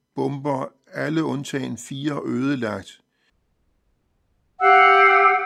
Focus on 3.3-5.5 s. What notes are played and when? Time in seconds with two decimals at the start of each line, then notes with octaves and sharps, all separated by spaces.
4.60 G4 F5 F#5 E6